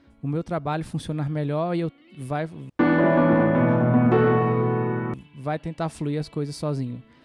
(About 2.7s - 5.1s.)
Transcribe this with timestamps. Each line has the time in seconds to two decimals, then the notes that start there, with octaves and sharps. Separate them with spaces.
2.79 E3 B3 D4
2.98 C#4 E4
3.04 E3
3.17 B3 D4
3.29 A2
3.36 B3
3.55 B2 B3
3.81 B2
3.94 B3
4.05 B2
4.12 F#4 A4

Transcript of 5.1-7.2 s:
vai tentar fluir as coisas sozinho.